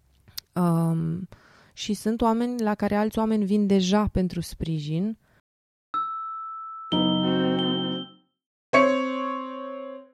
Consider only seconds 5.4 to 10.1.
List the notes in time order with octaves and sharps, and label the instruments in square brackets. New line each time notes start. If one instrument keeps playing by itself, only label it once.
[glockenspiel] E6
[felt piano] F#1 D#4 [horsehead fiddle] B3 [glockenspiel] G7
[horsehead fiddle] C4 F#4
[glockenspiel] G7
[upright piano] C4 C#5 C#7